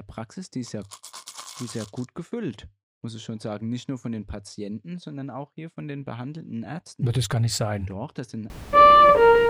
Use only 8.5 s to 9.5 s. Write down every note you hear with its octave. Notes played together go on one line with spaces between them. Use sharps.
D5
A#4